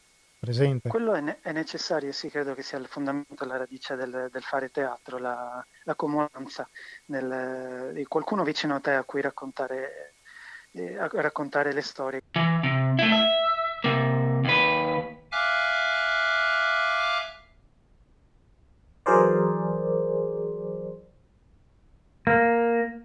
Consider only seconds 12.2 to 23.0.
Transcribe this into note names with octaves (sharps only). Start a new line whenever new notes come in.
E3
C3
A3 E4
E5
C3 A#3
D#2 B4
E5 F5 G#5 D6 F6 F#6
E3 F#3 G#4 A#4 C5 D5
A#3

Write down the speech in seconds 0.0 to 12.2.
presente. Quello è, ne- è necessario, sì, credo che sia il fondamento, la radice del, del fare teatro, la, la comunanza di qualcuno vicino a te a cui raccontare, eh, a raccontare le storie.